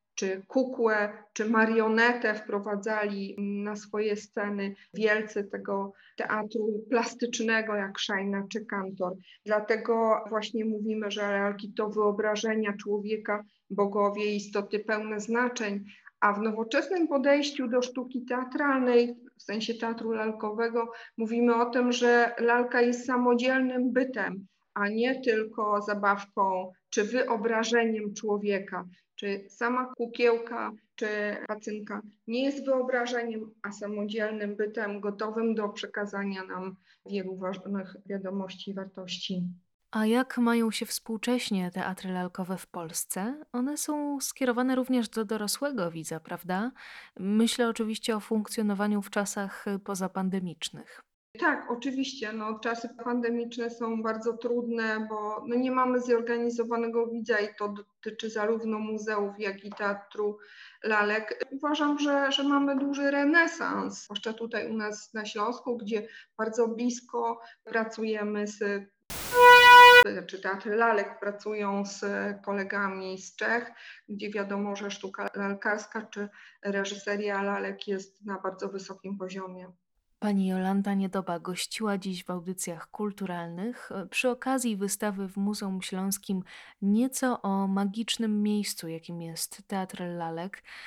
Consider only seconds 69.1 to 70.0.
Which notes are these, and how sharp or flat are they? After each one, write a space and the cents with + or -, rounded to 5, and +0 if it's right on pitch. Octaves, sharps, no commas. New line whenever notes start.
B4 -15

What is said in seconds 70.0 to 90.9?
czy teatry lalek pracują z kolegami z Czech, gdzie wiadomo, że sztuka lalkarska czy reżyseria lalek jest na bardzo wysokim poziomie. Pani Jolanta Niedoba gościła dziś w audycjach kulturalnych przy okazji wystawy w Muzeum Śląskim nieco o magicznym miejscu, jakim jest Teatr Lalek.